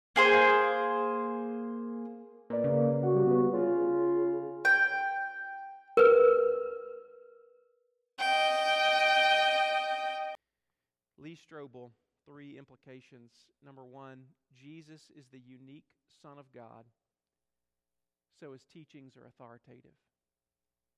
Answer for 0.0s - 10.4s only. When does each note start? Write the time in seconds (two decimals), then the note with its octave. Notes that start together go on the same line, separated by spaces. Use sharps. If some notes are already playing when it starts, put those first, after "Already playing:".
0.16 A#3 G#4 C5
2.50 A#2 A#4 B4 D5
2.64 C#3 A#3
3.03 F#4 F#5
3.15 G3 G4
3.27 B3 B4
3.52 C#3 F4
4.65 G5
5.97 A#4 B4
8.20 D#5 G5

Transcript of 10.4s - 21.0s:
Lee Strobel, three implications. Number one, Jesus is the unique Son of God, so his teachings are authoritative.